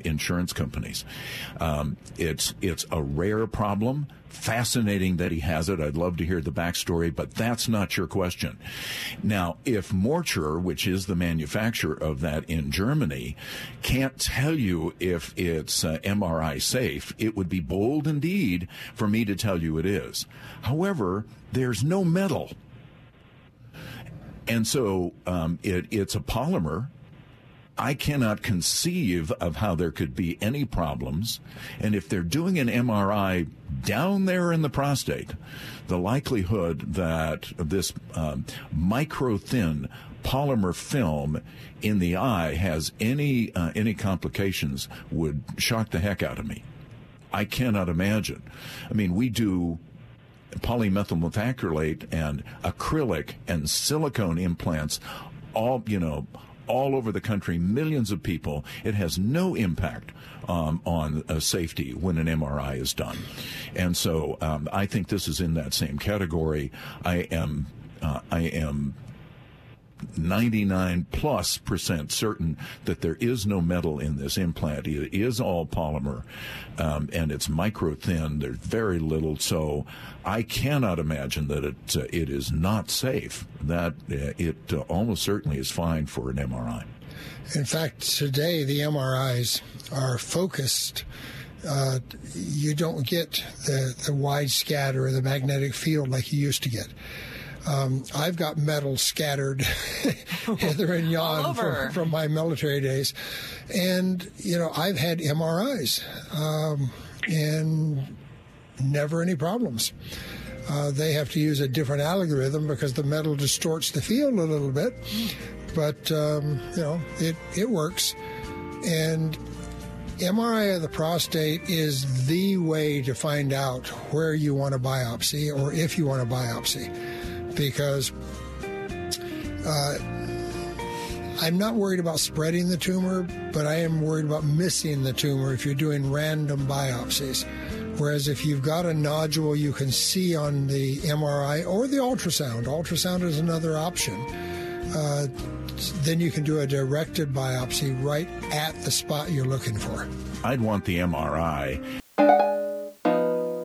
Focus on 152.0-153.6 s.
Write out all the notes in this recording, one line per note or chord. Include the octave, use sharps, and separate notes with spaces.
G#3 D4 G#5
F#5
G#5
F3 B3 D#4